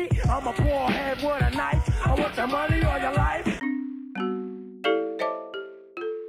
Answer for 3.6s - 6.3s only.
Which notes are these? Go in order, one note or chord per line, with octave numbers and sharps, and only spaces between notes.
C4 D4
G3 B3 F#4
E4 G4 A4 D5 F5
C5 C#5 D#5 E5 A5 D6
G4
F4 A4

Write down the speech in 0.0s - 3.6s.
money or your life.